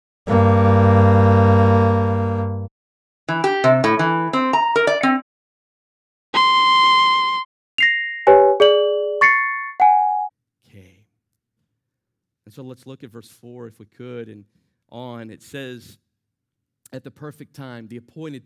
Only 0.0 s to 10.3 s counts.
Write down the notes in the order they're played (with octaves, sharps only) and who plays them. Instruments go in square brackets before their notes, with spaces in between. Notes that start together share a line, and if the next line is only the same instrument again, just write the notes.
[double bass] G2 A#3
[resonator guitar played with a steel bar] E3
G4
C3
A2
E3
C4
A#5
A#4
D5
C4
[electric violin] C6
[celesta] A#6 C7 F7
G4 B4 C#5 G#5
G#4 D5 F#7
C#6 A6 C7 C#7
F#5 G#5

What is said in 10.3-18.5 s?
came. And so let's look at verse 4 if we could and on. It says, at the perfect time, the appointed